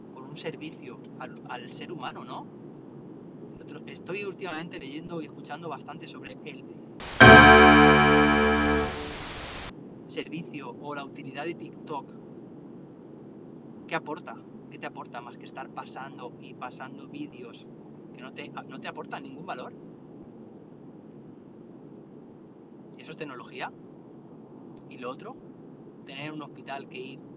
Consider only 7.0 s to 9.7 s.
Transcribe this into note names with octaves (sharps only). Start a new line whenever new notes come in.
D2 G6